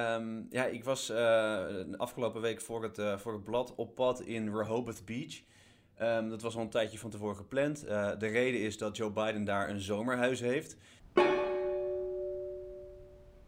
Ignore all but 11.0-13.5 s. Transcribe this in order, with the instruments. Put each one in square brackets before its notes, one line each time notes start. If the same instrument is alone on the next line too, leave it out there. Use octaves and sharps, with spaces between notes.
[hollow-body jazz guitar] F#4 D5 G#5